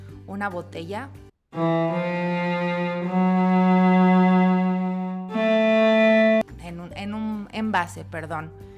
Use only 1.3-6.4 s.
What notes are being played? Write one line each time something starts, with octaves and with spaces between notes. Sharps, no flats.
E3
F3
F#3
A3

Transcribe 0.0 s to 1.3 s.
una botella,